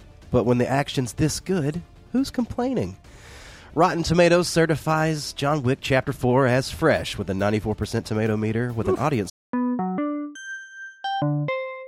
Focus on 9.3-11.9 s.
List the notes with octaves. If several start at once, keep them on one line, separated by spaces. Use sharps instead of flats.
B3
F#3
D4
G6
G5
D3
C5